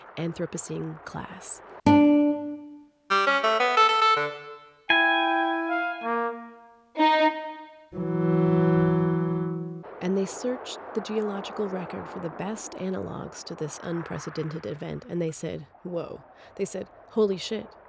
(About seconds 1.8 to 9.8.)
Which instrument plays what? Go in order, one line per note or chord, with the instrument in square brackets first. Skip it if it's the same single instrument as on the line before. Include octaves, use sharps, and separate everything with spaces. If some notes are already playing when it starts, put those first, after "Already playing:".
[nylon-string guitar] D4
[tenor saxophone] G3
C#4
A3
B3
A4
A4
A4
D3
[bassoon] E4 [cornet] G5 [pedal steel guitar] G#5
[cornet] F5
A#3
[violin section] D#4
[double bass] E3 F#3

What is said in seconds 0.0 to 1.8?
Anthropocene class